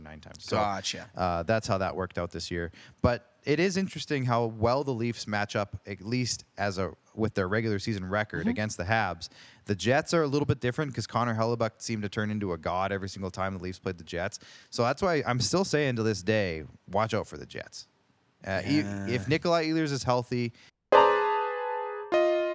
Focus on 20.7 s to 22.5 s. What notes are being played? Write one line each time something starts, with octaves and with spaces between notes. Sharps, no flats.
G#4 B4 C5 D5 A5 A#5
F4 D#5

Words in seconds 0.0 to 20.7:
nine times. So, Gotcha. Uh, that's how that worked out this year. But it is interesting how well the Leafs match up, at least as a with their regular season record Mm-hmm. against the Habs. The Jets are a little bit different because Connor Hellebuyck seemed to turn into a god every single time the Leafs played the Jets. So that's why I'm still saying to this day, watch out for the Jets. Uh, e- If Nikolai Ehlers is healthy,